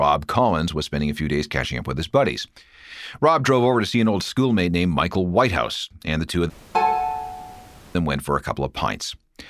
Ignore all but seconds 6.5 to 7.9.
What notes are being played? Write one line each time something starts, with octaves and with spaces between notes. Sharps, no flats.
A4 F#5 G#5 A5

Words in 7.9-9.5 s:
them went for a couple of pints.